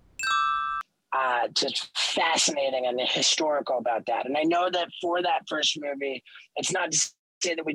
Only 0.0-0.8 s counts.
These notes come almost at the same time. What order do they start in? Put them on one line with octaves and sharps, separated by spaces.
E7 G6 E6 D6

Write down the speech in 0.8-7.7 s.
uh, just fascinating and historical about that. And I know that for that first movie, it's not to say that we